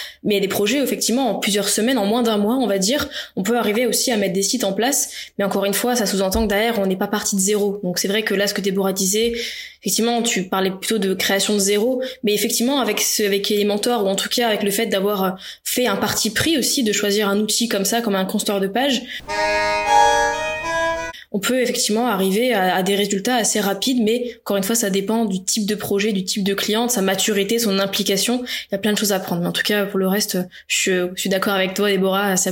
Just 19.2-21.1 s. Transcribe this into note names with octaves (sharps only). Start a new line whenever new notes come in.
G#3 D#4
D4 A#4 G#5
D#5
E4
B4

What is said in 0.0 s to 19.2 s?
Mais il y a des projets effectivement en plusieurs semaines, en moins d'un mois on va dire, on peut arriver aussi à mettre des sites en place, mais encore une fois ça sous-entend que derrière on n'est pas parti de zéro. Donc c'est vrai que là ce que Déborah disait, effectivement, tu parlais plutôt de création de zéro, mais effectivement, avec ce, avec Elementor, ou en tout cas avec le fait d'avoir fait un parti pris aussi, de choisir un outil comme ça, comme un constructeur de page,